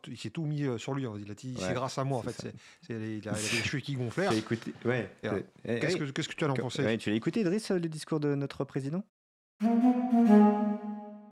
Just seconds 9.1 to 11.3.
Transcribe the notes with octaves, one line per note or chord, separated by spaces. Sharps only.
G#3
A#3
B3
A#3
G#3